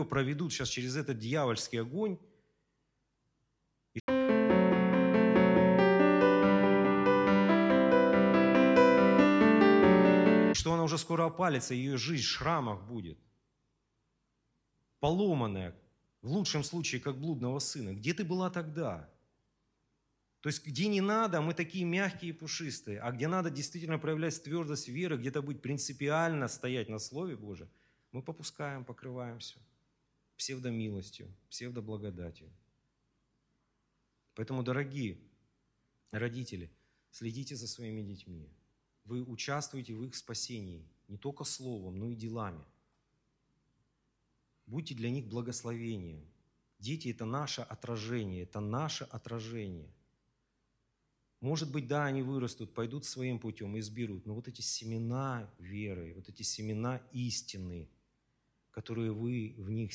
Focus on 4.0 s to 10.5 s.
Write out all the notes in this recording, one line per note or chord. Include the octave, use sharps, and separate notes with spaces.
C4
A3
F#3
F#3
C4
A3
F#3
F#3
G4
D4
B4
G3
G4
D4
B4
G3
E4
C4
B4
G3
E4
C4
B4
G3
D4
A3
G4
F#3
D4
A3